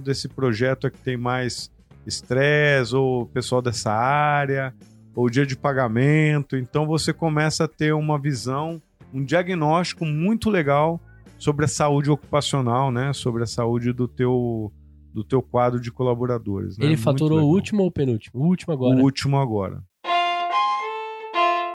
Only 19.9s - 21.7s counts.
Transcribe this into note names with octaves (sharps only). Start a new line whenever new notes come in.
F4 F5
G#5 C6
A4
F4 E5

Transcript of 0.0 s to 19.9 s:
desse projeto é que tem mais estresse, ou o pessoal dessa área. Ou dia de pagamento. Então você começa a ter uma visão, um diagnóstico muito legal sobre a saúde ocupacional, né? Sobre a saúde do teu do teu quadro de colaboradores. né? Ele faturou o último ou o penúltimo? O último agora. O último agora.